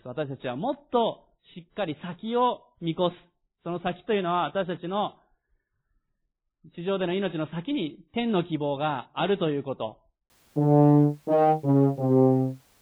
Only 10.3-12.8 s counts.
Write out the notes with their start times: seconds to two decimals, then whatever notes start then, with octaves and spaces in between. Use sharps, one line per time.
10.57 D3
11.28 D#3
11.64 C#3
11.99 C3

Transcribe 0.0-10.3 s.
私たちはもっとしっかり先を見越す。その先というのは私たちの地上での命の先に天の希望があるということ。